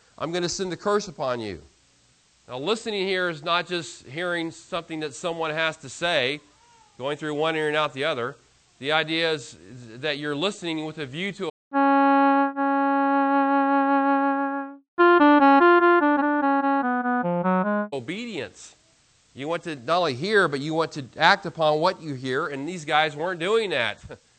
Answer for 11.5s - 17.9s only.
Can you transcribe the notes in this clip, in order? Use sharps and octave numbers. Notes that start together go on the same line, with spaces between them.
C#4
C#4
F4
D4
C#4
F4
F4
D4
C#4
D4
C#4
C#4
B3
B3
F3
F#3
G#3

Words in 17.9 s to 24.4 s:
obedience. You want to not only hear, but you want to act upon what you hear, and these guys weren't doing that.